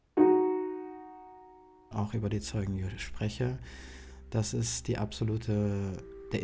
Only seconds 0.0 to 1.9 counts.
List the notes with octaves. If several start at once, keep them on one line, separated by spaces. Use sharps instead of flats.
D#4 F#4